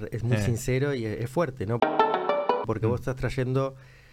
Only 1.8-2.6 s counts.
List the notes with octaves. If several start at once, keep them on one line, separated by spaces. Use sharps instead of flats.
D#3
A4
F#3
D5
B4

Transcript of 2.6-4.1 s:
Porque Mm. vos estás trayendo